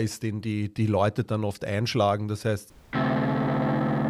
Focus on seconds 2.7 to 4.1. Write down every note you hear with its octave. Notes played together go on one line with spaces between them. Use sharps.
D2 C3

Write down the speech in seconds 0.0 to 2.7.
ist, den die, die Leute dann oft einschlagen. Das heißt,